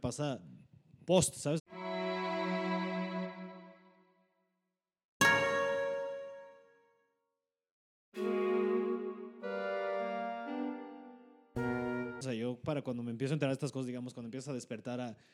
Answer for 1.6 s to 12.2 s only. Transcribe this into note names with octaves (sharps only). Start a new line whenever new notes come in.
F#3 E4
A#4 C#5
G#3 A#3 F#4
G3 A#4 B4 D5 F5
A#3
B3 D4 G4
B2 A#4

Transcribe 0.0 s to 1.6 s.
pasa post, ¿sabes?